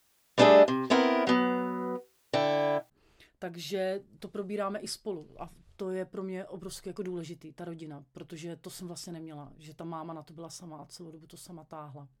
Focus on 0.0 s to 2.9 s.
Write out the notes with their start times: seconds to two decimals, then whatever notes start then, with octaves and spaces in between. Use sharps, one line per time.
0.38 G3 A3 D4 G#4 D#5 E5
0.68 C3
0.90 B3 C4 E4 A#4 F#5
1.27 F#3 B3
2.33 D3 E4 G5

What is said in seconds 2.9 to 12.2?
Takže to probíráme i spolu. A to je pro mě obrovsky jako důležitý, ta rodina, protože to jsem vlastně neměla, že ta máma na to byla sama a celou dobu to sama táhla.